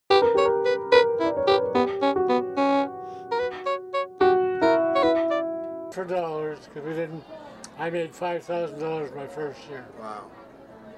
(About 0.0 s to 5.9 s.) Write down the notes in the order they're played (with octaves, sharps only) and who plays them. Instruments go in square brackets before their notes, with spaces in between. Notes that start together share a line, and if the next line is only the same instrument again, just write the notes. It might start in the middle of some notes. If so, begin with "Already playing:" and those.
[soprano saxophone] G4 [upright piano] B4
[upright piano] A#4
[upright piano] G4 [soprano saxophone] C#5
[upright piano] A#4
[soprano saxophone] B4
[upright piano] A#4 [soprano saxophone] B4
[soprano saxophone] E4
[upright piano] D5
C#5
[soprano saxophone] G4 [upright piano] B4
[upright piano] A#4
[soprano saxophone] B3 [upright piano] G4
[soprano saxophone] C#4
[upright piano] F#4
[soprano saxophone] B3
C#4
A#4
B4
C#5
C#5
[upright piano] F#4 [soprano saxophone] G4
[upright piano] E4 [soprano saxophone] A#4
[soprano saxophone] C#5
[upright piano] E4 [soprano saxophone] B4
[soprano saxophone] D5